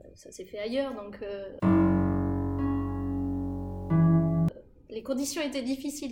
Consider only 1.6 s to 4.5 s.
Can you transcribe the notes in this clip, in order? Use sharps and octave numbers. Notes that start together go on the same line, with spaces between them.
F#1
C#4
E3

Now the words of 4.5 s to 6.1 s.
les conditions étaient difficiles.